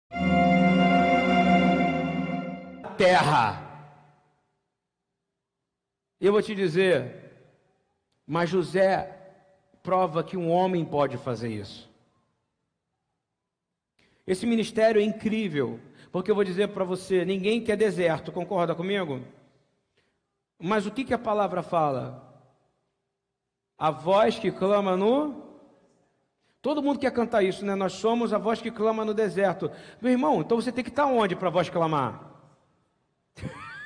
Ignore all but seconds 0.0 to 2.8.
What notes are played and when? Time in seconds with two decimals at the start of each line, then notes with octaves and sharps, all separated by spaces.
0.13 E2 F#3 C4 F5